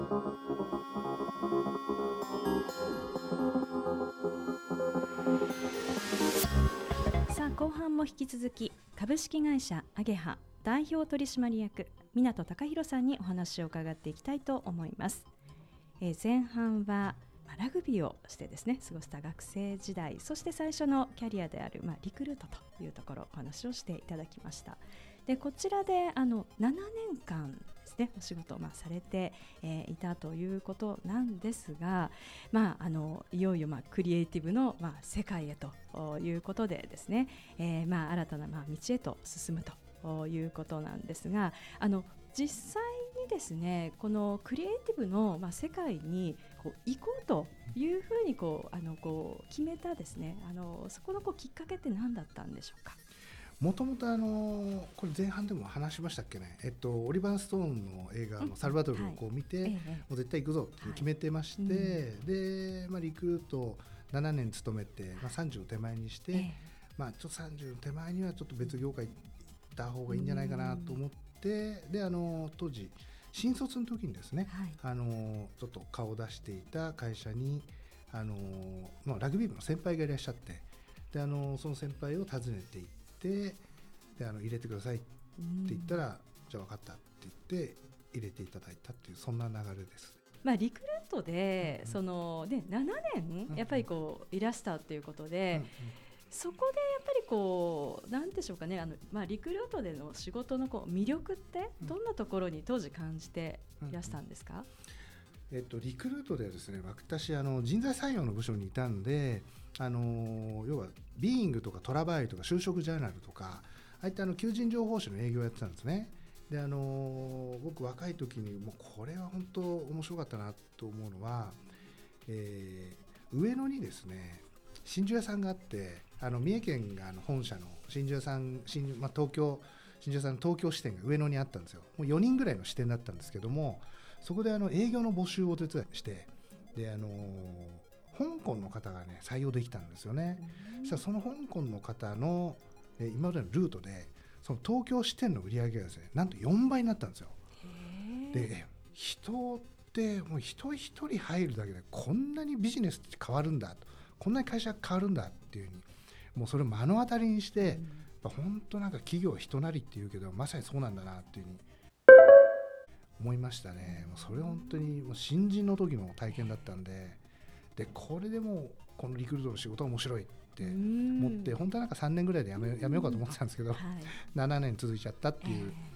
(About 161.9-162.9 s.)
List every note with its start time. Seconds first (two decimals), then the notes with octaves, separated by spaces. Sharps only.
162.09 C5
162.18 E5
162.28 C#5